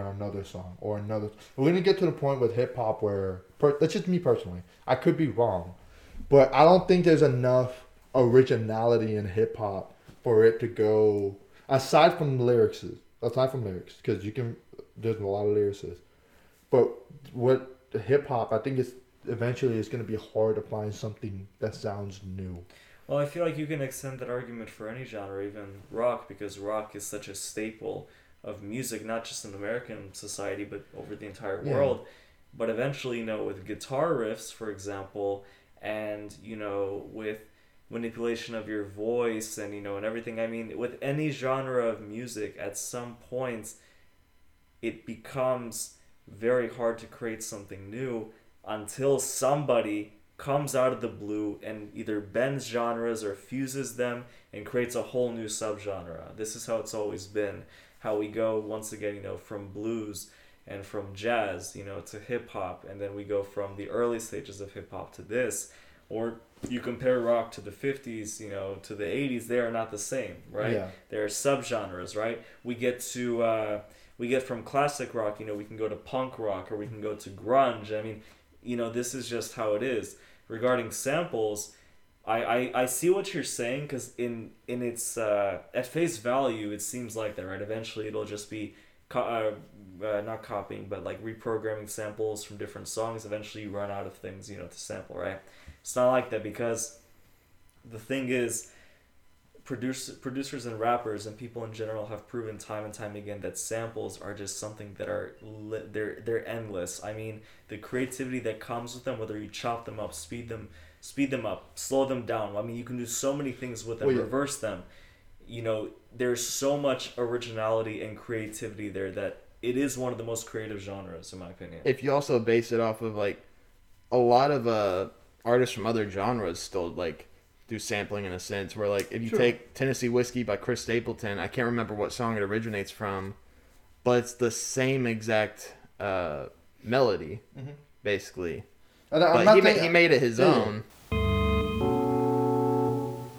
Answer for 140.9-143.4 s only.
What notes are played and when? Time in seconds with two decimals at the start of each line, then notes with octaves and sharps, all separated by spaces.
141.12 D2 G2 A3 C6 D#6
141.81 B2 C#4 F#4 A4